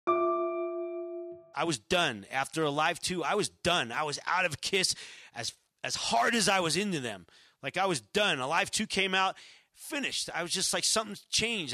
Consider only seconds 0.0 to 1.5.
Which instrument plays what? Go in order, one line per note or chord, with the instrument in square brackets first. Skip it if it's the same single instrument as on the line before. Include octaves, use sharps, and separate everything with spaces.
[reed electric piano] F4 E5 [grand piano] D6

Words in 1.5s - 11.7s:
I was done after Alive two. I was done. I was out of Kiss as as hard as I was into them. Like I was done. Alive two came out, finished. I was just like something changed.